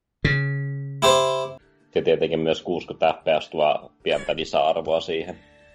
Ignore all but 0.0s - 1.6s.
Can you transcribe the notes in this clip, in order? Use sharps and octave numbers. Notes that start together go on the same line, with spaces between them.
C#3
E4 G4 C5